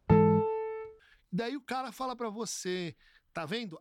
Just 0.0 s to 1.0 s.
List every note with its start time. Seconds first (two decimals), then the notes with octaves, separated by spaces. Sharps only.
0.09 G#2 E3 G#3 A4